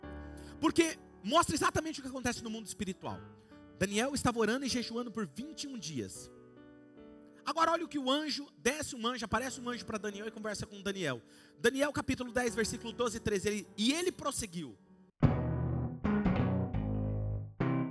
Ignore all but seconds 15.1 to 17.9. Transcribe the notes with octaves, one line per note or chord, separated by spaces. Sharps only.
D#2 B2 E3 B3
D2 G#3
D1 B1 C3 F#3
F#2 B2 F#3
G#1
C3 E3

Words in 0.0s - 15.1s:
porque mostra exatamente o que acontece no mundo espiritual. Daniel estava orando e jejuando por 21 dias. Agora olha o que o anjo, desce um anjo, aparece um anjo para Daniel e conversa com Daniel. Daniel capítulo 10, versículo 12 e 13. Ele, e ele prosseguiu.